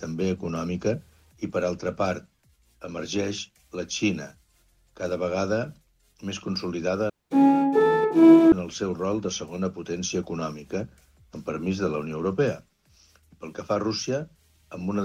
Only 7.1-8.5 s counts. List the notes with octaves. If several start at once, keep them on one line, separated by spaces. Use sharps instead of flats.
C#4
A4
E4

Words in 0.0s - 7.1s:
també econòmica, i per altra part emergeix la Xina, cada vegada més consolidada